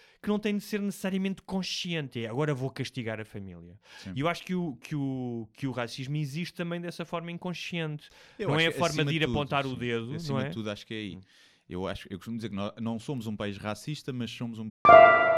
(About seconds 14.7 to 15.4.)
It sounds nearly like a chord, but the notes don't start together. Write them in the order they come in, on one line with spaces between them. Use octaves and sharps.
D6 F5 E5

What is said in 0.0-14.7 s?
que não tem de ser necessariamente consciente. É, agora vou castigar a família. E eu acho que o, que, o, que o racismo existe também dessa forma inconsciente. Eu não é a forma de ir tudo, apontar o sim, dedo, Acima não é? de tudo, acho que é aí. Eu, acho, eu costumo dizer que nós não somos um país racista, mas somos um